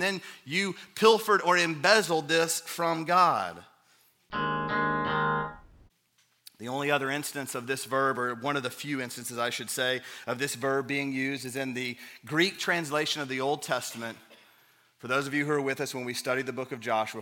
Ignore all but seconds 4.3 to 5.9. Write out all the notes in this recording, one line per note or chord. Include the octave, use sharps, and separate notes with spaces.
D#2 D3 G#3
D#2 D3 G#3
D#2 D#3 G#3